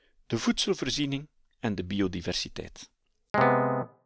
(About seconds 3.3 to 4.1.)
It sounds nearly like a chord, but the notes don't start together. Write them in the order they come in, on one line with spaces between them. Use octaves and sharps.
G#3 C3 B3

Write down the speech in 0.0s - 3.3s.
de voedselvoorziening en de biodiversiteit.